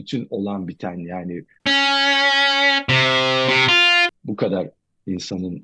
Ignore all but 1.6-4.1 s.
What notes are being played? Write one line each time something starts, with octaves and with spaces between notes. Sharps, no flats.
C#4
C3
C3
F4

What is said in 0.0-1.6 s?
bütün olan biten yani